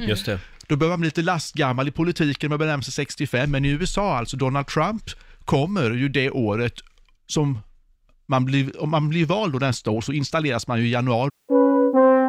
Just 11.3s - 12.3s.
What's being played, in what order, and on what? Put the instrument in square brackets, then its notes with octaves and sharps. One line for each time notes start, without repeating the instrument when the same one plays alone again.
[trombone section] C#4 B4
C4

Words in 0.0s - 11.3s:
Just det. Då börjar man bli lite lastgammal i politiken, man benämner sig 65, men i USA, alltså Donald Trump, kommer ju det året som man blir, om man blir vald då nästa år så installeras man ju i januari